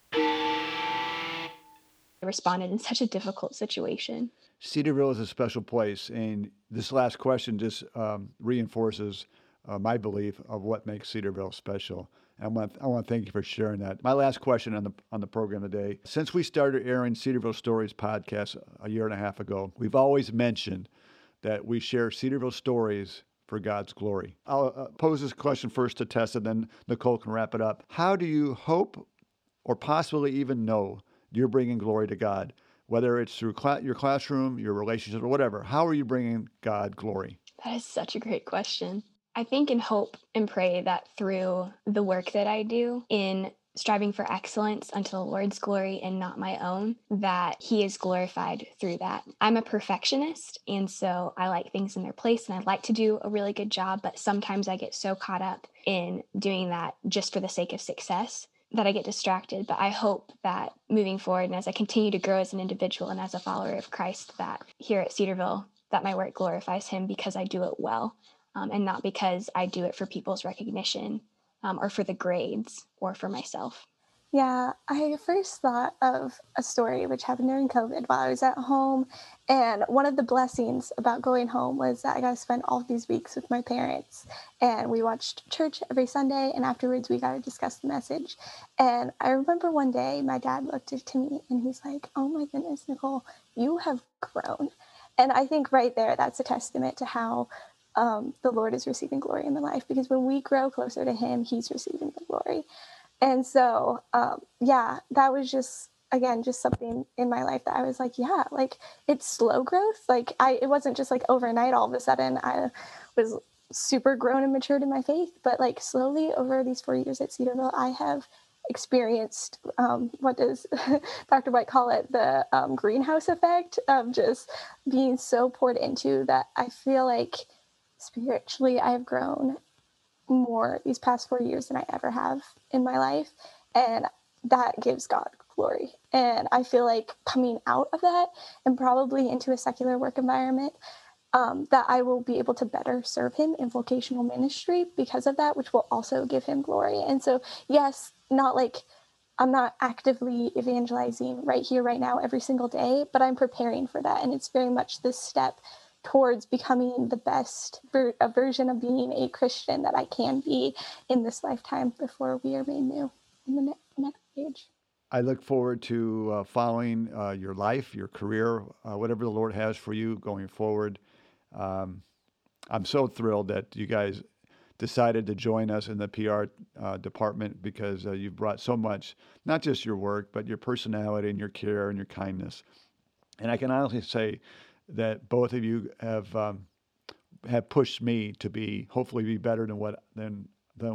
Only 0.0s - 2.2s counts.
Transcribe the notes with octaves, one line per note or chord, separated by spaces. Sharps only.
E3 D#4 G4 A#4 A5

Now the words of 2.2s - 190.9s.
responded in such a difficult situation. Cedarville is a special place, and this last question just um, reinforces uh, my belief of what makes Cedarville special. I want, I want to thank you for sharing that. My last question on the on the program today: Since we started airing Cedarville Stories podcast a year and a half ago, we've always mentioned that we share Cedarville stories for God's glory. I'll uh, pose this question first to Tessa, then Nicole can wrap it up. How do you hope or possibly even know you're bringing glory to God? Whether it's through cl- your classroom, your relationships, or whatever, how are you bringing God glory? That is such a great question. I think and hope and pray that through the work that I do in striving for excellence unto the Lord's glory and not my own, that He is glorified through that. I'm a perfectionist, and so I like things in their place and I like to do a really good job, but sometimes I get so caught up in doing that just for the sake of success that I get distracted. But I hope that moving forward and as I continue to grow as an individual and as a follower of Christ, that here at Cedarville, that my work glorifies Him because I do it well. Um, and not because I do it for people's recognition um, or for the grades or for myself? Yeah, I first thought of a story which happened during COVID while I was at home. And one of the blessings about going home was that I got to spend all of these weeks with my parents. And we watched church every Sunday, and afterwards we got to discuss the message. And I remember one day my dad looked at me and he's like, Oh my goodness, Nicole, you have grown. And I think right there, that's a testament to how um, the Lord is receiving glory in the life because when we grow closer to Him, He's receiving the glory. And so, um, yeah, that was just again just something in my life that I was like, yeah, like it's slow growth. Like I, it wasn't just like overnight. All of a sudden, I was super grown and matured in my faith, but like slowly over these four years at Cedarville, I have experienced um, what does Dr. White call it the um, greenhouse effect of just being so poured into that I feel like spiritually I have grown more these past four years than I ever have in my life. And that gives God glory. And I feel like coming out of that and probably into a secular work environment, um, that I will be able to better serve Him in vocational ministry because of that, which will also give Him glory. And so, yes, not like I'm not actively evangelizing right here, right now, every single day, but I'm preparing for that. And it's very much this step towards becoming the best ver- a version of being a Christian that I can be in this lifetime before we are made new in the ne- next age. I look forward to uh, following uh, your life, your career, uh, whatever the Lord has for you going forward. Um, I'm so thrilled that you guys decided to join us in the PR uh, department because uh, you've brought so much, not just your work, but your personality and your care and your kindness. And I can honestly say that both of you have um, have pushed me to be hopefully be better than what than than